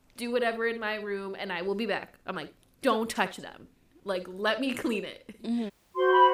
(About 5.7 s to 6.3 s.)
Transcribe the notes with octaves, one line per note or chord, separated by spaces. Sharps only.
F#4 C5 C6
B5